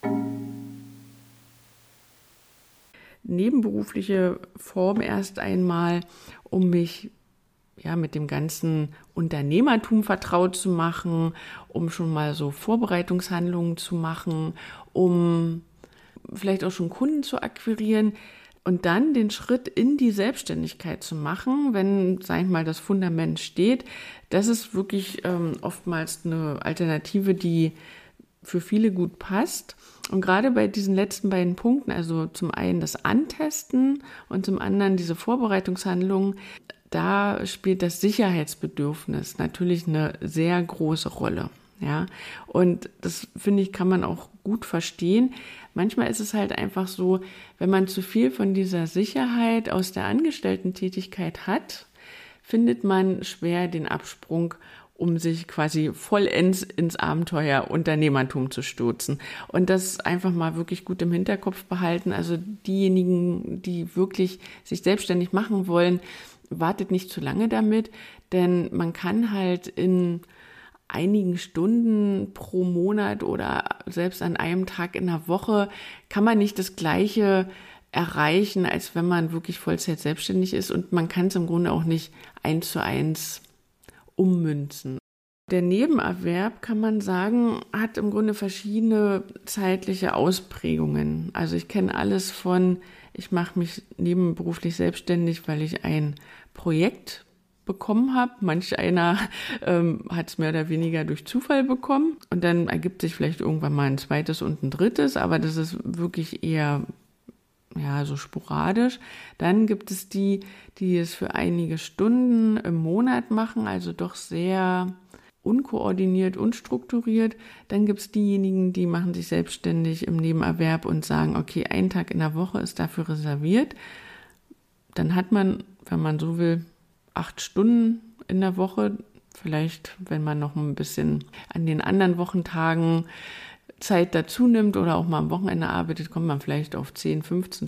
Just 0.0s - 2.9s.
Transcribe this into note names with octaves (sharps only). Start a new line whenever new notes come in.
A#2 G#3 A#3 C#4 G4 D#5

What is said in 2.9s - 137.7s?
nebenberufliche Form erst einmal, um mich ja, mit dem ganzen Unternehmertum vertraut zu machen, um schon mal so Vorbereitungshandlungen zu machen, um vielleicht auch schon Kunden zu akquirieren und dann den Schritt in die Selbstständigkeit zu machen, wenn, sag ich mal, das Fundament steht. Das ist wirklich ähm, oftmals eine Alternative, die für viele gut passt. Und gerade bei diesen letzten beiden Punkten, also zum einen das Antesten und zum anderen diese Vorbereitungshandlungen, da spielt das Sicherheitsbedürfnis natürlich eine sehr große Rolle. Ja, und das finde ich, kann man auch gut verstehen. Manchmal ist es halt einfach so, wenn man zu viel von dieser Sicherheit aus der Angestellten-Tätigkeit hat, findet man schwer den Absprung, um sich quasi vollends ins Abenteuer Unternehmertum zu stürzen. Und das einfach mal wirklich gut im Hinterkopf behalten. Also diejenigen, die wirklich sich selbstständig machen wollen, wartet nicht zu lange damit, denn man kann halt in einigen Stunden pro Monat oder selbst an einem Tag in der Woche kann man nicht das gleiche erreichen, als wenn man wirklich Vollzeit selbstständig ist und man kann es im Grunde auch nicht eins zu eins ummünzen. Der Nebenerwerb, kann man sagen, hat im Grunde verschiedene zeitliche Ausprägungen. Also ich kenne alles von, ich mache mich nebenberuflich selbstständig, weil ich ein Projekt bekommen habe. Manch einer ähm, hat es mehr oder weniger durch Zufall bekommen. Und dann ergibt sich vielleicht irgendwann mal ein zweites und ein drittes, aber das ist wirklich eher ja, so sporadisch. Dann gibt es die, die es für einige Stunden im Monat machen, also doch sehr unkoordiniert, unstrukturiert. Dann gibt es diejenigen, die machen sich selbstständig im Nebenerwerb und sagen, okay, ein Tag in der Woche ist dafür reserviert. Dann hat man, wenn man so will, acht Stunden in der Woche. Vielleicht, wenn man noch ein bisschen an den anderen Wochentagen Zeit dazu nimmt oder auch mal am Wochenende arbeitet, kommt man vielleicht auf 10, 15